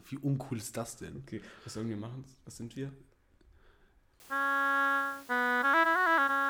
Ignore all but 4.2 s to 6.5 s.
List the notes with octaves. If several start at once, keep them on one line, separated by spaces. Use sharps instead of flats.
C#4
B3
C#4
E4
E4
F#4
E4
C#4
C#4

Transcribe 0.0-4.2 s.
Wie uncool ist das denn? Okay, was sollen wir machen? Was sind wir?